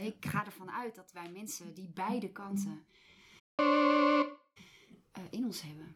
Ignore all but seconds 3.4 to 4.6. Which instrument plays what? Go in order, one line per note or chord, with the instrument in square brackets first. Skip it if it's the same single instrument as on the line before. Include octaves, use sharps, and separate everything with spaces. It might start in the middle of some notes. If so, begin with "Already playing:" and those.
[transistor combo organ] D4 C5 C#5